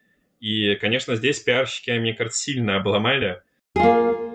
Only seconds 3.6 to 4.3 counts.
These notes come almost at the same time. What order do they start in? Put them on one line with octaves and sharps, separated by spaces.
G#4 F4 A#3